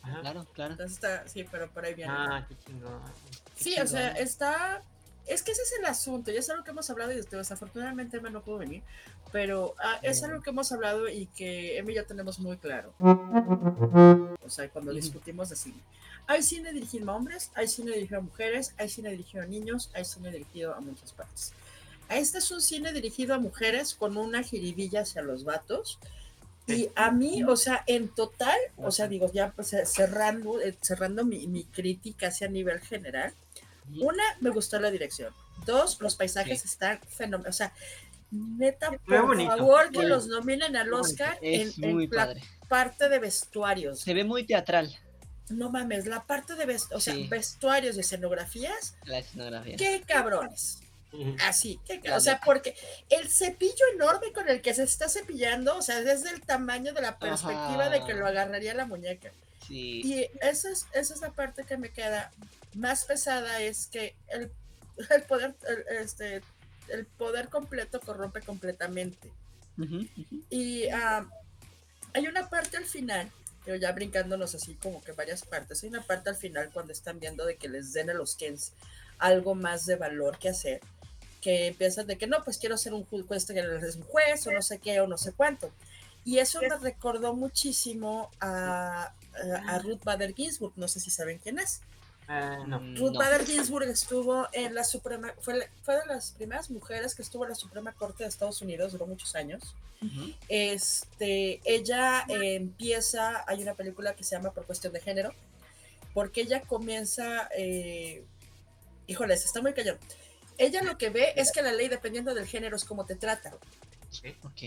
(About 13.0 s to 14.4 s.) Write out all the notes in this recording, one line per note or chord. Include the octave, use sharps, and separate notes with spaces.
F#3
A#3
F#3
F3
A#2
F3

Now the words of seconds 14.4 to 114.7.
o sea, cuando discutimos de cine. Hay cine dirigido a hombres, hay cine dirigido a mujeres, hay cine dirigido a niños, hay cine dirigido a muchas partes. Este es un cine dirigido a mujeres con una jiribilla hacia los vatos. Y a mí, o sea, en total, o sea, digo, ya pues, eh, cerrando, eh, cerrando mi, mi crítica hacia nivel general, una, me gustó la dirección. Dos, los paisajes Sí. están fenomenales. O sea, neta, por favor, que Sí. los nominen al Oscar en, en la padre. parte de vestuarios. Se ve muy teatral No mames, la parte de vestuarios, o sea, Sí. vestuarios y escenografías, la escenografía. qué cabrones. Sí. Así, o sea, porque el cepillo enorme con el que se está cepillando, o sea, desde el tamaño de la perspectiva Ajá. de que lo agarraría la muñeca. Sí. Y esa es, esa es la parte que me queda más pesada, es que el, el poder, el, este, el poder completo corrompe completamente. Y ah, hay una parte al final, pero ya brincándonos así como que varias partes, hay una parte al final cuando están viendo de que les den a los Kens algo más de valor que hacer, que empiezan de que no, pues quiero ser un juez, que es un juez o no sé qué o no sé cuánto. Y eso me recordó muchísimo a, a, a Ruth Bader Ginsburg, no sé si saben quién es. Ah, no. Ruth no. Bader Ginsburg estuvo en la Suprema, fue, la- fue de las primeras mujeres que estuvo en la Suprema Corte de Estados Unidos, duró muchos años. Ujú. Este, ella eh, empieza, hay una película que se llama Por cuestión de género, porque ella comienza, eh, híjoles, está muy callado. Ella lo que ve es que la ley, dependiendo del género, es como te trata. Ok.